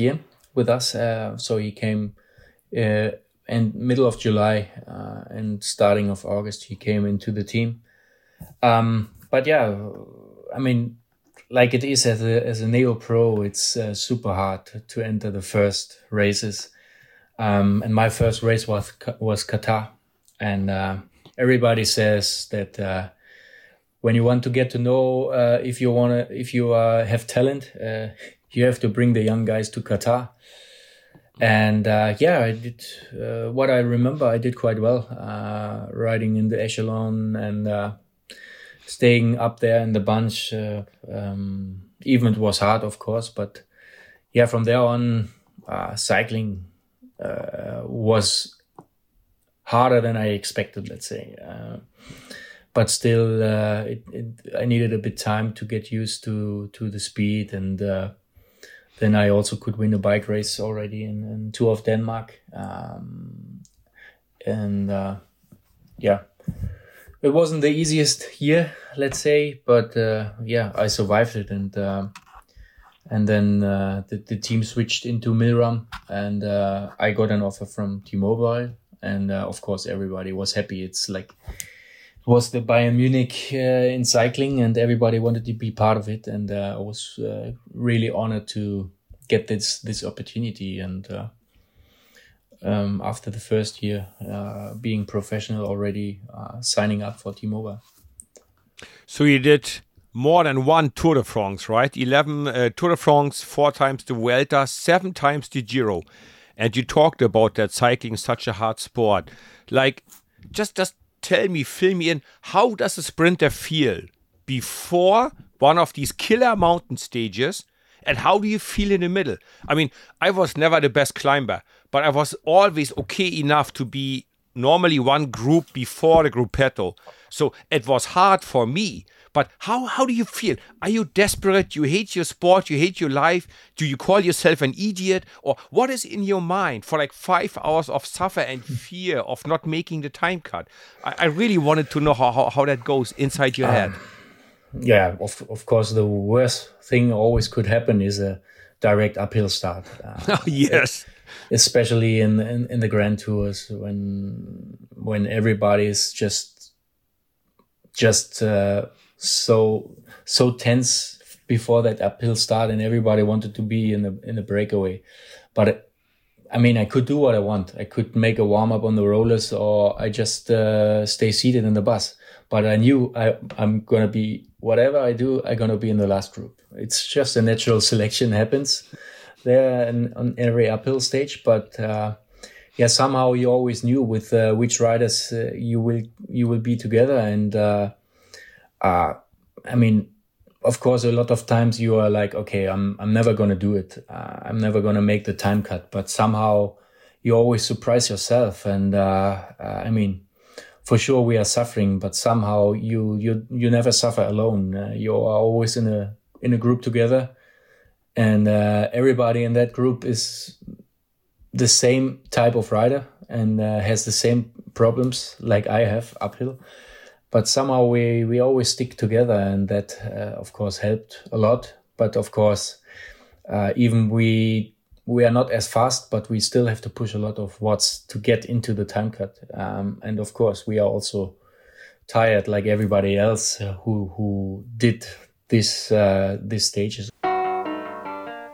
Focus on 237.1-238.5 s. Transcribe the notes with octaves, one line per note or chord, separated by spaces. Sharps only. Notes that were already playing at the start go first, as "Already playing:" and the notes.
G2 F#4
G2
A3 D#4
G2
G3 D4
A#3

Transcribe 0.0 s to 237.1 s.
year. with us. Uh, so he came uh, in middle of July uh, and starting of August he came into the team. Um, but yeah, I mean, like it is as a as a neo pro, it's uh, super hard to enter the first races. Um, and my first race was was Qatar, and uh, everybody says that uh, when you want to get to know uh, if you want to if you uh, have talent, uh, you have to bring the young guys to Qatar. And uh, yeah, I did what I remember. I did quite well, riding in the echelon and staying up there in the bunch. Um, even it was hard, of course, but yeah, from there on, cycling uh, was harder than I expected, let's say. Uh, but still, uh, it, it, I needed a bit time to get used to to the speed, and uh, then I also could win a bike race already in, in Tour of Denmark, um, and uh, yeah, it wasn't the easiest year, let's say, but yeah, I survived it, and and then uh, the, the team switched into Milram, and uh, I got an offer from T-Mobile, and uh, of course everybody was happy. It's like it was the Bayern Munich uh, in cycling, and everybody wanted to be part of it, and uh, I was uh, really honored to get this this opportunity. And um, after the first year, being professional already, signing up for T-Mobile. So you did more than one Tour de France, right? 11 uh, Tour de France, four times the Vuelta, seven times the Giro. And you talked about that cycling such a hard sport. Like, just, just tell me, fill me in, how does a sprinter feel before one of these killer mountain stages? And how do you feel in the middle? I mean, I was never the best climber, but I was always okay enough to be normally one group before the gruppetto. So it was hard for me but how, how do you feel? Are you desperate? You hate your sport? You hate your life? Do you call yourself an idiot? Or what is in your mind for like five hours of suffer and fear of not making the time cut? I, I really wanted to know how, how, how that goes inside your um, head. Yeah, of, of course, the worst thing always could happen is a direct uphill start. Uh, oh, yes. Especially in, in, in the grand tours when when everybody is just just uh, so so tense before that uphill start, and everybody wanted to be in the in the breakaway. But I mean, I could do what I want. I could make a warm up on the rollers, or I just uh, stay seated in the bus. But I knew I, I'm gonna be whatever I do. I'm gonna be in the last group. It's just a natural selection happens there on every uphill stage. But uh, yeah, somehow you always knew with uh, which riders uh, you will you will be together, and uh, I mean, of course, a lot of times you are like, okay, I'm, I'm never to do it. Uh, I'm never to make the time cut, but somehow you always surprise yourself. And, uh, uh, I mean, for sure we are suffering, but somehow you, you, you never suffer alone. Uh, you are always in a, in a group together and, uh, everybody in that group is the same type of rider and, has the same problems like I have uphill but somehow we we always stick together and that uh, of course helped a lot. But of course uh, even we we are not as fast but we still have to push a lot of watts to get into the time cut. Um, and of course we are also tired like everybody else who who did this uh, these stages